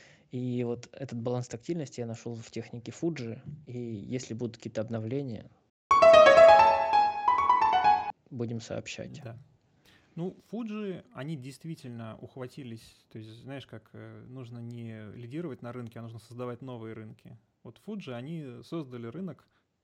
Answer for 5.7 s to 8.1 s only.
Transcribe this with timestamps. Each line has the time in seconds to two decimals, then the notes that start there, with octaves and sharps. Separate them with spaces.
5.91 C#6
6.02 E5
6.13 D#5
6.26 C#5
6.37 E5
6.48 G#5
6.59 A5
6.93 G#5
7.28 B5
7.38 C#6
7.49 B5
7.62 A5
7.73 F#5
7.84 G#5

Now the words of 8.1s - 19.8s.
будем сообщать. Да. Ну, Fuji, они действительно ухватились, то есть, знаешь, как э, нужно не лидировать на рынке, а нужно создавать новые рынки. Вот Fuji, они создали рынок